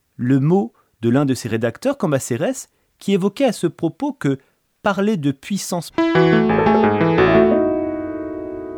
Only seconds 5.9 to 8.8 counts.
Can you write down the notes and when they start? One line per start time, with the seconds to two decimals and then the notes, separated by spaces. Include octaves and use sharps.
5.98 E4
6.15 E3 F#4
6.33 A3
6.49 A1 G#4
6.58 A4
6.66 A3 G#4
6.74 A4
6.83 G#2 G#4
7.01 E3
7.18 A1 F#4
7.27 E4
7.34 A3 F#4
7.43 E4
7.51 D#4